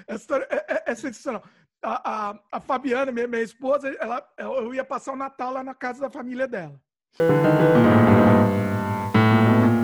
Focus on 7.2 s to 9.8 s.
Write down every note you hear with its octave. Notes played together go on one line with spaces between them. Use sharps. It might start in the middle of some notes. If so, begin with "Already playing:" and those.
Already playing: E3
D3
D#3
E3
A#2
G#2
A2
G2
G#2
G2
A2
A#2
B2
A#2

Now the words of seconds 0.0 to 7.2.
Essa história é, é, é sensacional. A, a, a, Fabiana, minha, minha esposa, ela, eu ia passar o Natal lá na casa da família dela.